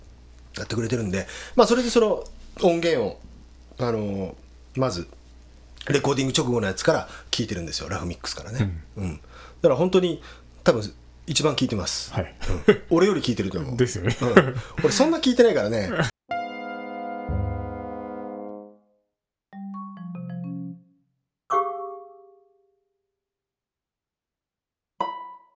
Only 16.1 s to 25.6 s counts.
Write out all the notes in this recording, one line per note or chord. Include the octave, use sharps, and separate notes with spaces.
G#2 B3 F5
D2 G2
G3
C#6
F3
C3
F3
C#4
G4 G#4 F5 C#6 D6 E6
B5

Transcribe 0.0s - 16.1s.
やってくれてるんで、まあ、それでその音源を、あのまずレコーディング直後のやつから聞いてるんですよ。ラフミックスからね、うん。だから本当に多分一番聞いてます、はい。うん。俺より聞いてると思う。ですよね。うん。俺そんな聞いてないからね。